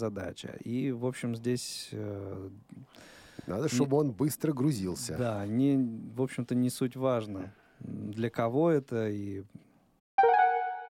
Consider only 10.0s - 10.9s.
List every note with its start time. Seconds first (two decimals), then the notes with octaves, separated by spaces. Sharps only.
10.18 G5
10.23 A#4
10.28 F#5
10.33 G#5
10.39 F#5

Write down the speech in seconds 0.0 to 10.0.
задача, и в общем здесь э, надо, чтобы не, он быстро грузился. Да, не, в общем-то не суть важно, для кого это и